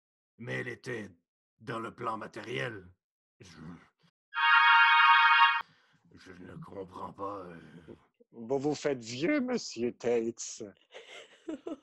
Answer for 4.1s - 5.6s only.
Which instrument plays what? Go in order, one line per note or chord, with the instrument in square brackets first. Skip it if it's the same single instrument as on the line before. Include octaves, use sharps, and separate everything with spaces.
[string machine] A#5 C#6 D#6 F6 G6 G#6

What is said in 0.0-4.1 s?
Mais elle était dans le plan matériel. Je,